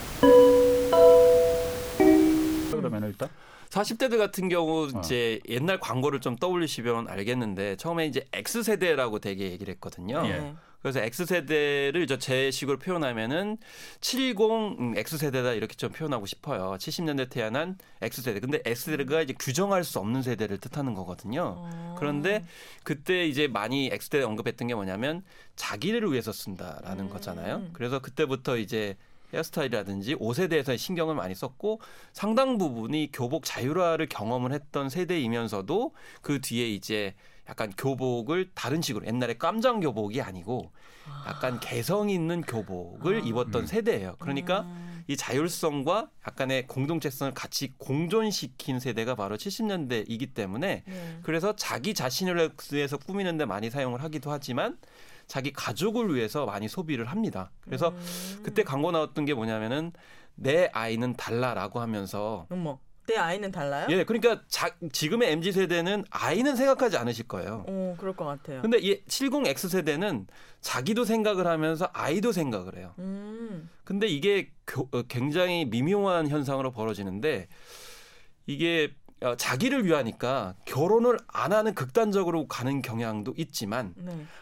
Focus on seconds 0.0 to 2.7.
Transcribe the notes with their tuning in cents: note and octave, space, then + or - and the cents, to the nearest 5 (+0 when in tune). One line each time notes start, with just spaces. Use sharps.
C#4 +0 B4 +0
B4 +0 E5 +20
D#4 +20 F#4 +45